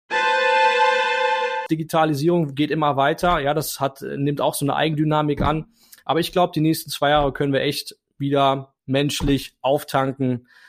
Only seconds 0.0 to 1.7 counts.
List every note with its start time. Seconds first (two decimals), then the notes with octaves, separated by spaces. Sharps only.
0.11 B4 C5 A5